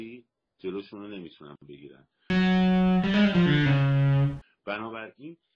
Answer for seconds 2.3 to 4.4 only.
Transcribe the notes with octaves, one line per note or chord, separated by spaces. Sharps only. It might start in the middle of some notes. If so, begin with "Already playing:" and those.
Already playing: F#3
G3
G#3
G3
F3
D3
C#3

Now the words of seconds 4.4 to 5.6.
بنابراین